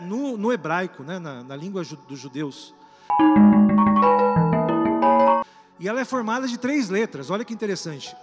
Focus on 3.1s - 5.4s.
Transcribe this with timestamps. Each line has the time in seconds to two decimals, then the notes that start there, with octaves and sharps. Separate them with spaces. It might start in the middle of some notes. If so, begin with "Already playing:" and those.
Already playing: G#5 B5
3.19 D#4
3.36 G#3
3.53 G#3
3.69 G#3
3.78 A#5 C#6
3.86 G#3
3.96 C#6
4.02 B4 G#5 B5
4.19 B4
4.36 E3
4.53 A#3
4.69 E4
4.85 A#3
5.02 C#5 G#5 B5
5.15 C#5 B5
5.27 A#5 C#6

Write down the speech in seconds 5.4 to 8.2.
E ela é formada de três letras, olha que interessante.